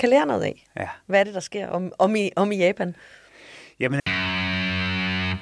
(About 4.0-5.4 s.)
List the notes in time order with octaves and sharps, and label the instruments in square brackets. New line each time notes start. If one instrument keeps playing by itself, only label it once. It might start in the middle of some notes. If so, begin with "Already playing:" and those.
[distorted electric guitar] F#2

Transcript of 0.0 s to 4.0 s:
kan lære noget af. Ja. Hvad er det, der sker om, om, i, om i Japan? Jamen